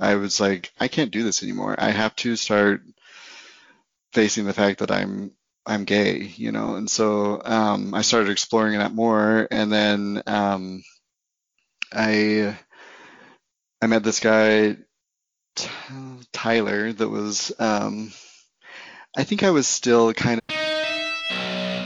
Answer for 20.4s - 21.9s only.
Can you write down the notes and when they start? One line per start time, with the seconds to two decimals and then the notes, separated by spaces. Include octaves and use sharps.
20.50 D#4
20.84 E5
21.30 B1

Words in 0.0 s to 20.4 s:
I was like, I can't do this anymore. I have to start facing the fact that I'm I'm gay, you know. And so um, I started exploring that more, and then um, I I met this guy Tyler that was um, I think I was still kind